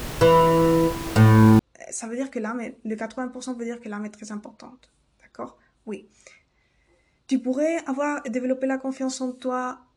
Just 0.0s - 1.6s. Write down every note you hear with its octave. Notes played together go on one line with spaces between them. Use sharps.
E3
A2